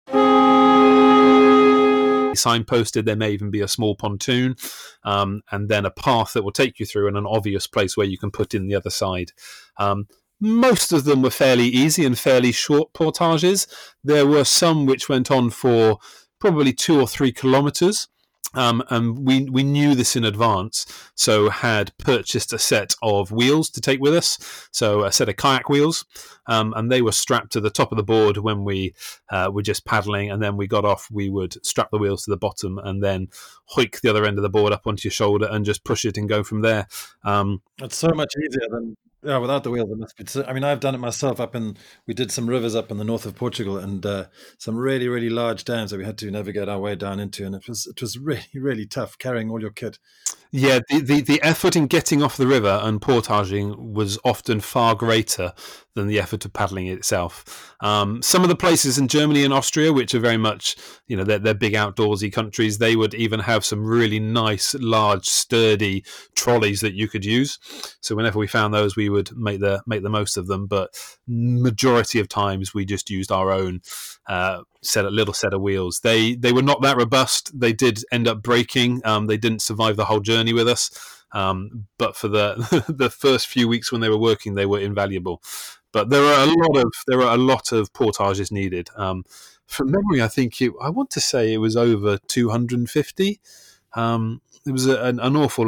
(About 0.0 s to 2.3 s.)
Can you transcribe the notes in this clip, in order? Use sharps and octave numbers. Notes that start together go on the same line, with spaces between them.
C4 G#4